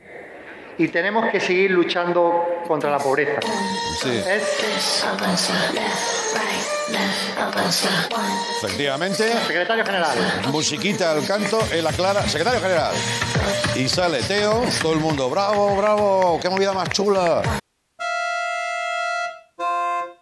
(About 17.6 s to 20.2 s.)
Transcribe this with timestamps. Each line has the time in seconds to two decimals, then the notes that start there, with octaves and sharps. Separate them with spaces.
18.00 E5 F5
19.59 F4 C5